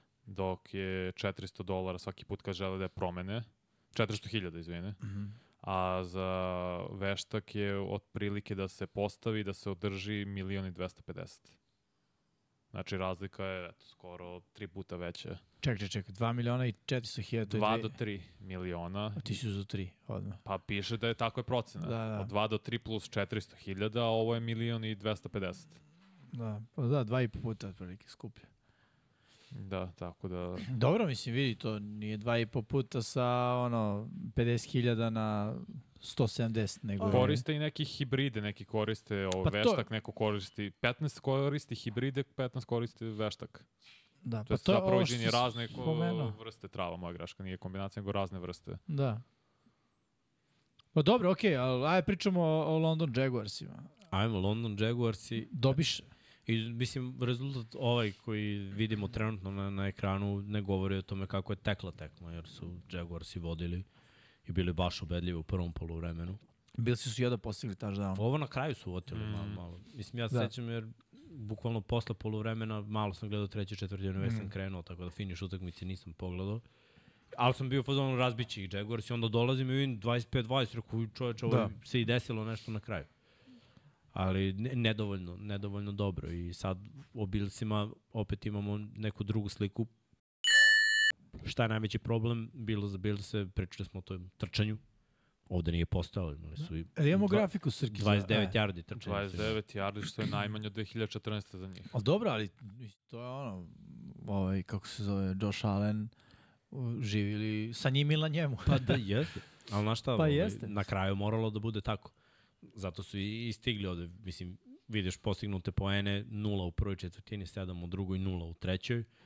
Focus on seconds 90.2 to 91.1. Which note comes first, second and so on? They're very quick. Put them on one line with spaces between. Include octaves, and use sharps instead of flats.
F#7 A#6 A6